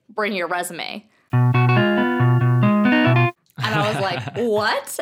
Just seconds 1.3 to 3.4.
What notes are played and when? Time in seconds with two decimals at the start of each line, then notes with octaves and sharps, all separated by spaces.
1.33 B2
1.54 B2 F#4
1.69 F#4
1.76 G#3 F4
1.98 B3
2.20 B2
2.41 B2
2.63 G#3
2.85 B3
2.92 D#4
3.05 B2 E4
3.16 F4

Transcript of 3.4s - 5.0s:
And I was like, what?